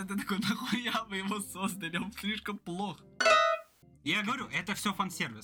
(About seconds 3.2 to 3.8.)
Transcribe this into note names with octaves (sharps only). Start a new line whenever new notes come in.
D#5 E5 F#6